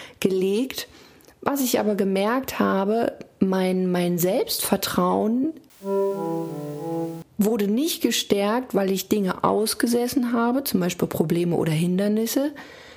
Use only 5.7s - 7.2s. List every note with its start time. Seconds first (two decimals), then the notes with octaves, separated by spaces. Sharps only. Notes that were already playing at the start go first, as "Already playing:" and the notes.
5.83 G3
6.14 E3
6.45 D3
6.76 E3